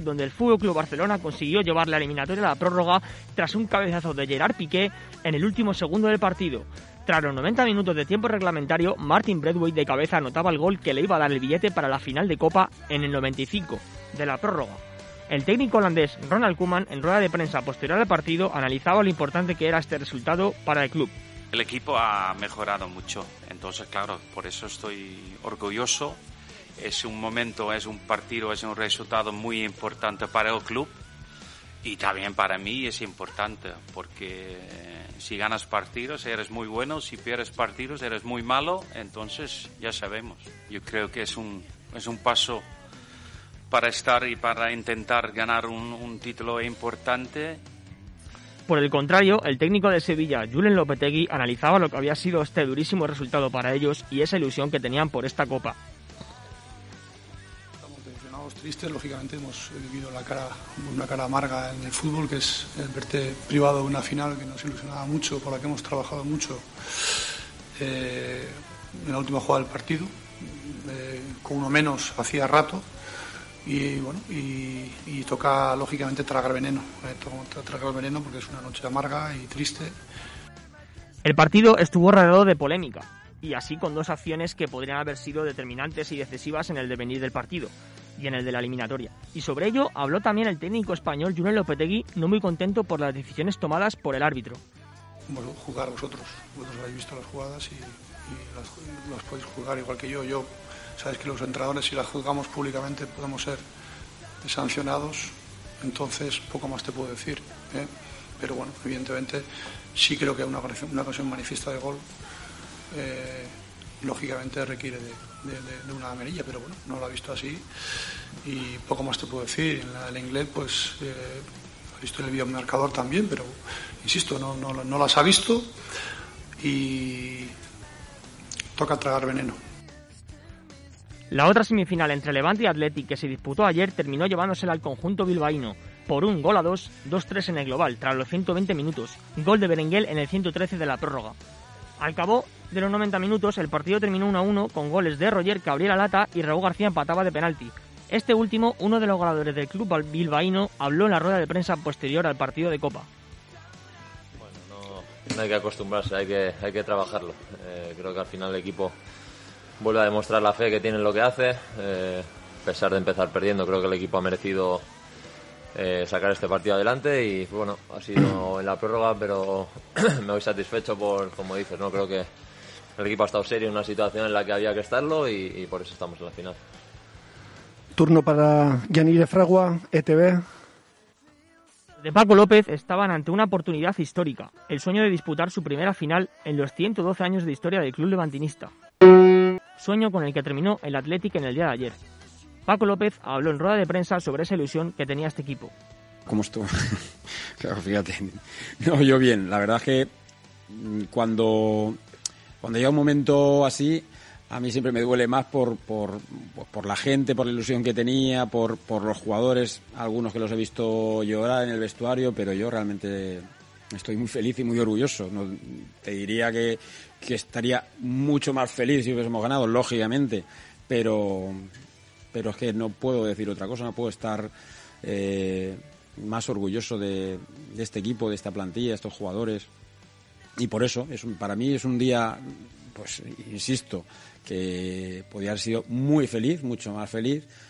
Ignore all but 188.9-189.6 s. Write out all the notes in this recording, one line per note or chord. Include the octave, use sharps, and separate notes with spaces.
F#3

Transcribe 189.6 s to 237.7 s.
sueño con el que terminó el Athletic en el día de ayer. Paco López habló en rueda de prensa sobre esa ilusión que tenía este equipo. ¿Cómo estuvo? claro, fíjate. No, yo bien. La verdad es que mm, cuando cuando llega un momento así, a mí siempre me duele más por, por, por la gente, por la ilusión que tenía, por, por los jugadores, algunos que los he visto llorar en el vestuario, pero yo realmente estoy muy feliz y muy orgulloso. Te diría que, que estaría mucho más feliz si hubiésemos ganado, lógicamente, pero, pero es que no puedo decir otra cosa, no puedo estar eh, más orgulloso de, de este equipo, de esta plantilla, de estos jugadores y por eso es para mí es un día pues insisto que podría haber sido muy feliz mucho más feliz